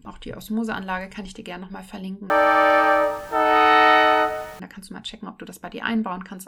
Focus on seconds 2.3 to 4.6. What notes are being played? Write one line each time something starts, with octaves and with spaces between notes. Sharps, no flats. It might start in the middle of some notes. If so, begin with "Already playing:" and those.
Already playing: D#4 A4 D5 G5
D#4 A4 D#5 F#5